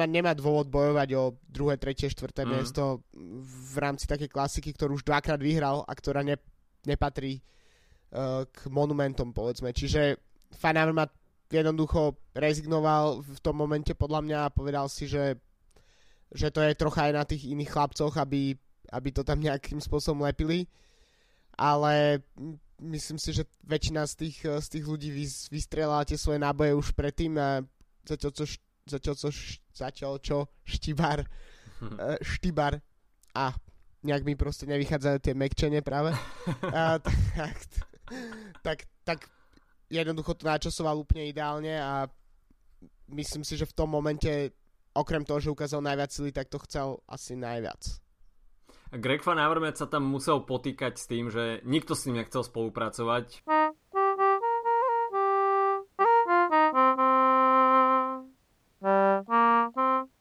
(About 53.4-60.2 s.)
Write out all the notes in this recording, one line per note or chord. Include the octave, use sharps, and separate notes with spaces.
D#4
G4
G4
A#4
A#4
C5
A#4
G4
G4
A#4
F4
D#4
C4
C4
G3
A#3
C4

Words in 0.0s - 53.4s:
nemá dôvod bojovať o druhé, tretie, štvrté mm. miesto v rámci takej klasiky, ktorú už dvakrát vyhral a ktorá ne, nepatrí uh, k monumentom, povedzme. Čiže Van jednoducho rezignoval v tom momente podľa mňa a povedal si, že, že to je trocha aj na tých iných chlapcoch, aby, aby to tam nejakým spôsobom lepili. Ale myslím si, že väčšina z tých, z tých ľudí vystrelala tie svoje náboje už predtým a zatiaľ čo, zatiaľ čo, zatiaľ čo štibar, štibar a nejak mi proste nevychádzajú tie mekčenie práve. a, tak, tak, tak jednoducho to načasoval úplne ideálne a myslím si, že v tom momente okrem toho, že ukázal najviac sily, tak to chcel asi najviac. Greg Van Avermaet sa tam musel potýkať s tým, že nikto s ním nechcel spolupracovať.